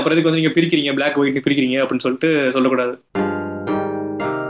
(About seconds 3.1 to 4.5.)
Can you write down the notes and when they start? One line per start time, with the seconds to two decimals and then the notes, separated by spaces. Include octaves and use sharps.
3.15 G2 F3 G#3 F5
3.67 G#2 D#3 G3 G5
4.20 C3 D#3 A#3 F5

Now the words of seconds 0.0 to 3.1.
அப்புறம் வந்து நீங்க பிரிக்கிறீங்க? பிளாக் ஒயிட் பிரிக்கிறீங்க அப்படின்னு சொல்லிட்டு சொல்லக்கூடாது.